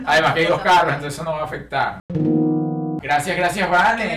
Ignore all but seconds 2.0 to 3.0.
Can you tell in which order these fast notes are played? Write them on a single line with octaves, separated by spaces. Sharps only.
F3 D#3 B3 A#3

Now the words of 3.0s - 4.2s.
Gracias, gracias, Que van